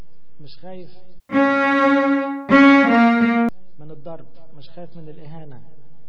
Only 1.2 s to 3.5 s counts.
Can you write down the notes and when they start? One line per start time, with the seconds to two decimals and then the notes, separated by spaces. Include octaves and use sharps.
1.34 C#4
2.49 C#4
2.87 A#3